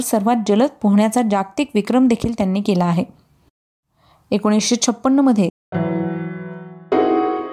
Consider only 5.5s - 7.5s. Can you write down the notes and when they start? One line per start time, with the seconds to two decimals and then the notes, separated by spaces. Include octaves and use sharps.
5.72 E3 F#3
6.92 C4 D#4 E4 F#4 G#4 A#4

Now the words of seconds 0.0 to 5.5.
सर्वात जलद पोहण्याचा जागतिक विक्रम देखील त्यांनी केला आहे. एकोणीसशे छप्पन्नमध्ये